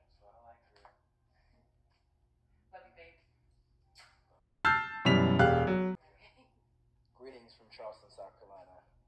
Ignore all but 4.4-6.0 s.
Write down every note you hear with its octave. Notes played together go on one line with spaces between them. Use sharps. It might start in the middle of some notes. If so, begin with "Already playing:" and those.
A5 E6 F6 G6 A6 C7
F#2 B2 E3 G3 B6 F7
E1 G4 F5 F#6
F#3